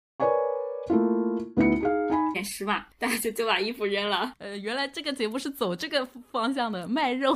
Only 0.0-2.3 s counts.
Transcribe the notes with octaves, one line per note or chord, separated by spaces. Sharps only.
A#4 B4 C#5 D5 G#5 C#6
A3 A#3 E4 F4
D2 B3 D#4 E4 C#7
D#4 G#4 F5
D#4 G#5 B5